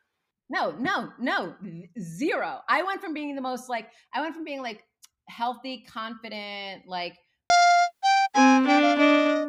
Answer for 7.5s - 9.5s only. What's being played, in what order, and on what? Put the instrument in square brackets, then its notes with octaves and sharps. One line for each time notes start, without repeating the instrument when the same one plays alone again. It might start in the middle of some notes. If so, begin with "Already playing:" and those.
Already playing: [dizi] F5
G5
[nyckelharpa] C4 [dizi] G#5
[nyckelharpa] D4 [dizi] G5
[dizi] F5
[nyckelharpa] D4 [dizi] D#5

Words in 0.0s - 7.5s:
No, no, no, zero. I went from being the most like, I went from being like healthy, confident, like